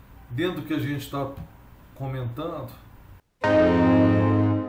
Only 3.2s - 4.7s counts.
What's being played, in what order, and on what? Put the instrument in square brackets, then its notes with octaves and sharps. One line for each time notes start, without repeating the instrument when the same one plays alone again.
[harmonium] F2 [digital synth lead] G#2 [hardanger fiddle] C4 [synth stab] D#4